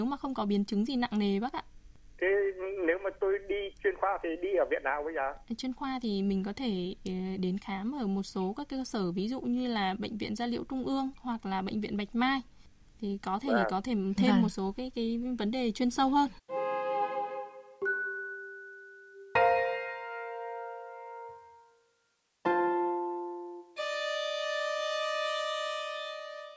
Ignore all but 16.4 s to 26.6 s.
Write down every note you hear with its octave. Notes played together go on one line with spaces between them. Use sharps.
G#4 C5
G4 F#6
A#4 C5 F5 A#6 D#7
F4 C5 A5
D5 D#5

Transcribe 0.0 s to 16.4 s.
mà không có biến chứng gì nặng nề bác ạ. thế nếu mà tôi đi chuyên khoa thì đi ở viện nào bây giờ Chuyên khoa thì mình có thể ờ, đến khám ở một số các cơ sở ví dụ như là bệnh viện Gia Liễu Trung ương hoặc là bệnh viện Bạch Mai thì có thể Vâng. có thể thêm Vâng. một số cái cái vấn đề chuyên sâu hơn.